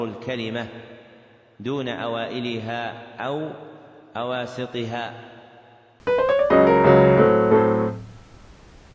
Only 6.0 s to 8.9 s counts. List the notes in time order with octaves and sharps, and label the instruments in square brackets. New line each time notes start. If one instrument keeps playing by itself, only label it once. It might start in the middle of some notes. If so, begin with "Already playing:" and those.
[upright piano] B4
C5
C#5
D5
C#2 C#3 F#3 D#5
A#4
C#2 C#3 F#3
A2 F#3 A3 C4
A2 F#3 A3 C4 A4